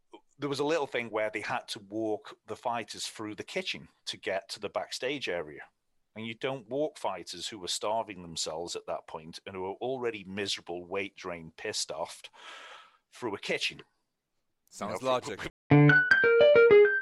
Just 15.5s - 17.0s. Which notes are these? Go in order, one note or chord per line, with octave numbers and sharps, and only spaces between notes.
D3
F#6
G6
A#4
D5
A#4
G#4
G6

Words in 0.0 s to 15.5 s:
there was a little thing where they had to walk the fighters through the kitchen to get to the backstage area. And you don't walk fighters who are starving themselves at that point and who are already miserable, weight drained, pissed off through a kitchen. Sounds You know, logic.